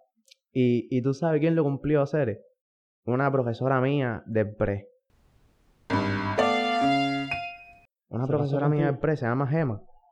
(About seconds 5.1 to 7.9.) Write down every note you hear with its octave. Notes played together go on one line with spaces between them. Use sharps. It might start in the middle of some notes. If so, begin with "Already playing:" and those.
G#1 G2
A3 B3 D5 F5
C#3
D#7